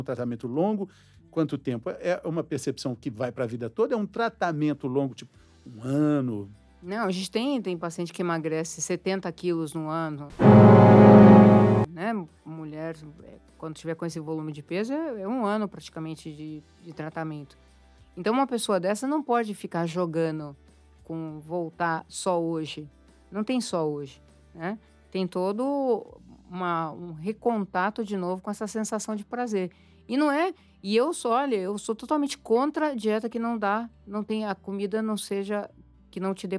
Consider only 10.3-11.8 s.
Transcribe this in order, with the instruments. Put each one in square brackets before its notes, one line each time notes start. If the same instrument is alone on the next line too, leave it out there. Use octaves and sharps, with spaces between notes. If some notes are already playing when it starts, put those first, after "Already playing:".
[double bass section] A2 C3 F#3 G#3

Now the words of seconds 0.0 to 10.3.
tratamento longo, quanto tempo? É uma percepção que vai para a vida toda? É um tratamento longo, tipo um ano, não, a gente tem, tem paciente que emagrece 70 quilos no ano,